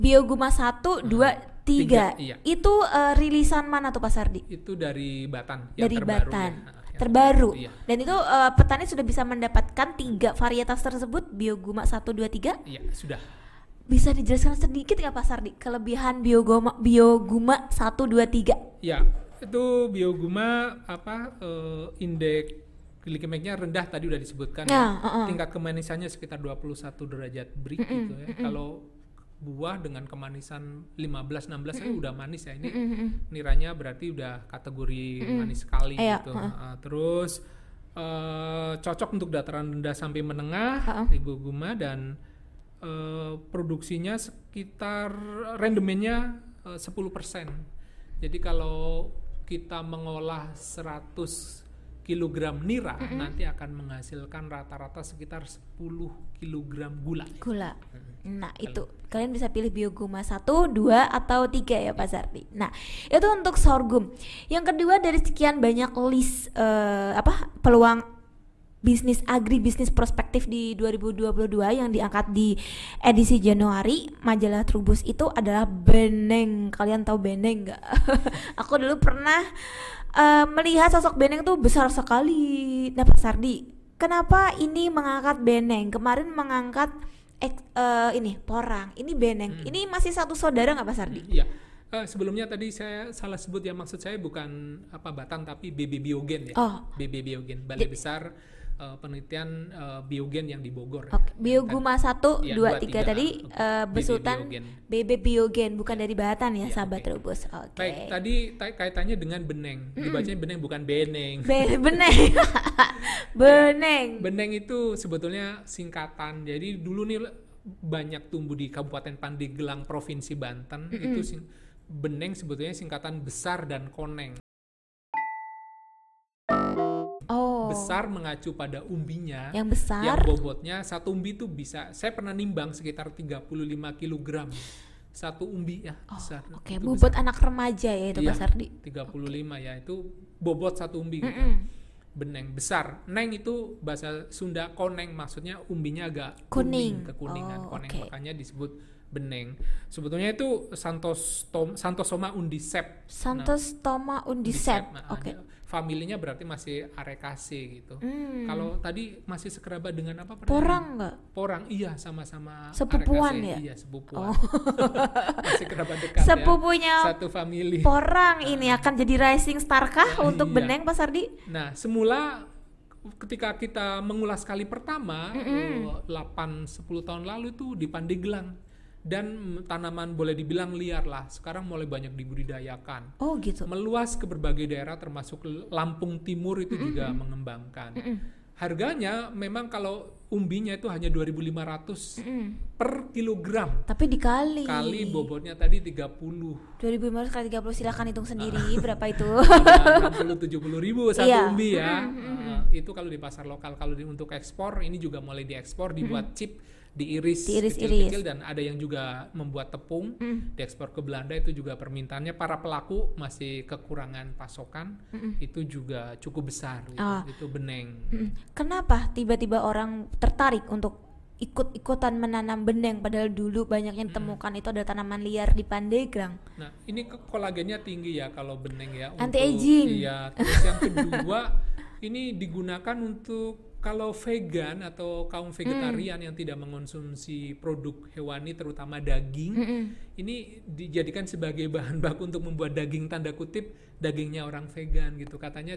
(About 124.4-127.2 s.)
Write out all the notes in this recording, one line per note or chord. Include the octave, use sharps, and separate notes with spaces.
A5 B6
G1 E5 D6 E6
E3 G4 F5